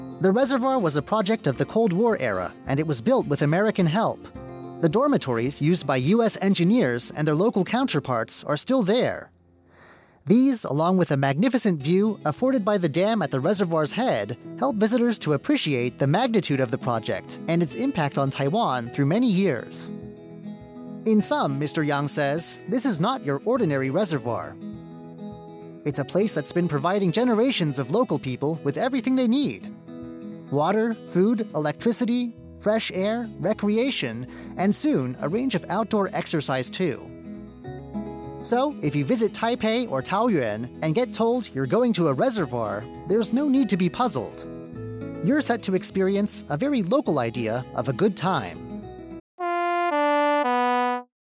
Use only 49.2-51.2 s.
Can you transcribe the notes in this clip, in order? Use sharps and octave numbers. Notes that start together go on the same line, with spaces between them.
F4
D4
B3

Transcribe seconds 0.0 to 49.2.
The reservoir was a project of the Cold War era, and it was built with American help. The dormitories used by U.S. engineers and their local counterparts are still there. These, along with a magnificent view afforded by the dam at the reservoir's head, help visitors to appreciate the magnitude of the project and its impact on Taiwan through many years. In sum, Mr. Yang says, this is not your ordinary reservoir. It's a place that's been providing generations of local people with everything they need water, food, electricity, fresh air, recreation, and soon a range of outdoor exercise too. So, if you visit Taipei or Taoyuan and get told you're going to a reservoir, there's no need to be puzzled. You're set to experience a very local idea of a good time.